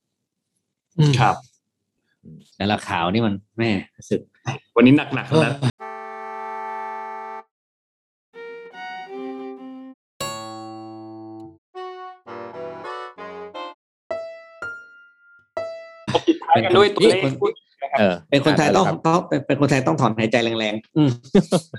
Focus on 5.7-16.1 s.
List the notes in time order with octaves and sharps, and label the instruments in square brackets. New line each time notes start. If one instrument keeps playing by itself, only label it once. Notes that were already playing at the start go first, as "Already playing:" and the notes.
[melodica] A3 G4 A4
[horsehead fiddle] A#4
F#5 A#5
C4 G4
C4
[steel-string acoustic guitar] A2 [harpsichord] C#5
[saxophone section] F#4
G2 A#2
G2 B2 E3
F#4 A4 B4 C#5 D5
F#2 G#3
D4 D#4 F4 C5
[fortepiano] E5
F6
E5